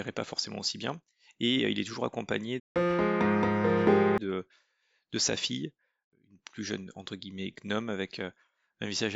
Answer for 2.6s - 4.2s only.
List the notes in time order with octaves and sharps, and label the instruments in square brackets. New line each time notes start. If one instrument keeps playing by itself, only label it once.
[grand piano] F3 [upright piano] C5
[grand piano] G#3
G#2
G#2
[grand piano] F3 [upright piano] A#4
[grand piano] G#3 [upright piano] G4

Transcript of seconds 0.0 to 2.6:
verrait pas forcément aussi bien. Et euh, il est toujours accompagné